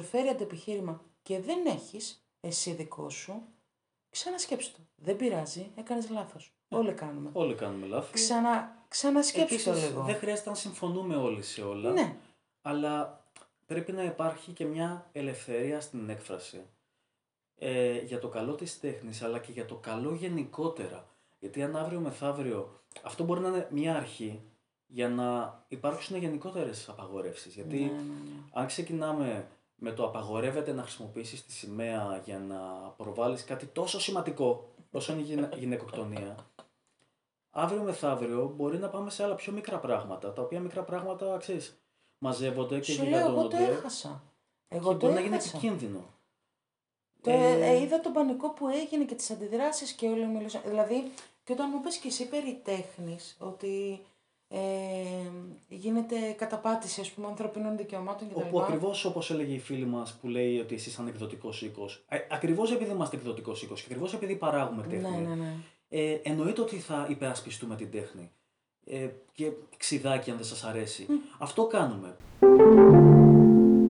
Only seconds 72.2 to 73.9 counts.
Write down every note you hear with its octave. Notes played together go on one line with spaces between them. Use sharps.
C4 G4
A4
A3
G4
D3
F4
A3
A3
C4